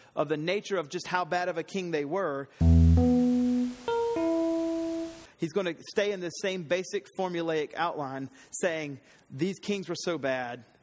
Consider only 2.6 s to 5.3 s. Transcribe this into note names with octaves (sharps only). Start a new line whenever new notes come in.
E2
B3
A#4
E4